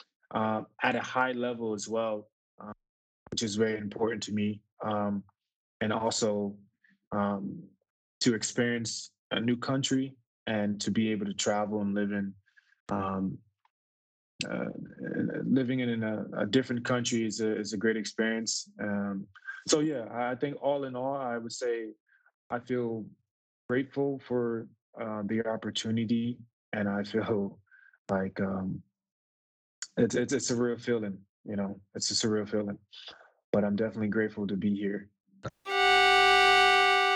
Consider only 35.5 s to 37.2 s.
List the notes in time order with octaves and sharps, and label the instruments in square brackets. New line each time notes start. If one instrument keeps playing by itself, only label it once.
[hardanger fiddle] G4 F#5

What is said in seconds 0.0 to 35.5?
uh, at a high level as well, uh, which is very important to me. Um, and also um, to experience a new country and to be able to travel and live in. Um, uh, living in a, a, different country is a, is a great experience. Um, so yeah, I think all in all, I would say I feel grateful for uh, the opportunity, and I feel like um, it's, it's it's a real feeling. You know, it's a surreal feeling. But I'm definitely grateful to be here.